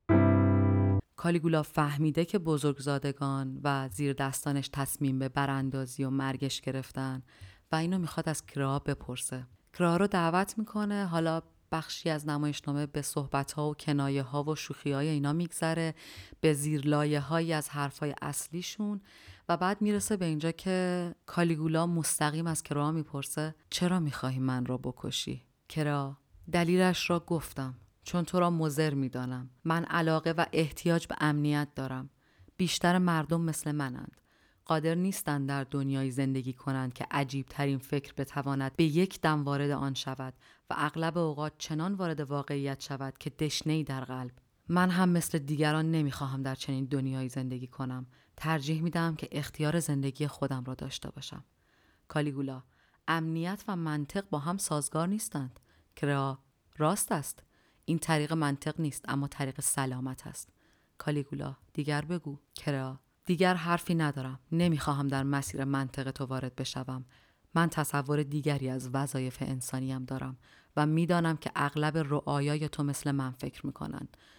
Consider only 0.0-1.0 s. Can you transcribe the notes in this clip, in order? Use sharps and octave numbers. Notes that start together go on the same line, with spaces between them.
G2 C3 G3 E4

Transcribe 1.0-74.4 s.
کالیگولا فهمیده که بزرگزادگان و زیر دستانش تصمیم به براندازی و مرگش گرفتن و اینو می‌خواد از کرا بپرسه. کرا رو دعوت می‌کنه حالا بخشی از نمایشنامه به صحبت ها و کنایه ها و شوخی های اینا میگذره به زیرلایه هایی از حرفای اصلیشون و بعد می‌رسه به اینجا که کالیگولا مستقیم از کرا می‌پرسه چرا می‌خواهی من را بکشی؟ کرا دلیلش را گفتم چون تو را مزر می‌دانم. من علاقه و احتیاج به امنیت دارم. بیشتر مردم مثل منند. قادر نیستند در دنیای زندگی کنند که عجیب ترین فکر بتواند به یک دم وارد آن شود و اغلب اوقات چنان وارد واقعیت شود که دشنهای در قلب. من هم مثل دیگران نمی‌خواهم در چنین دنیایی زندگی کنم. ترجیح میدم که اختیار زندگی خودم را داشته باشم. کالیگولا امنیت و منطق با هم سازگار نیستند. کرا راست است. این طریق منطق نیست اما طریق سلامت است. کالیگولا دیگر بگو. کرا دیگر حرفی ندارم. نمی‌خواهم در مسیر منطق تو وارد بشوم. من تصور دیگری از وظایف انسانیم دارم و می‌دانم که اغلب رعایای تو مثل من فکر می‌کنند.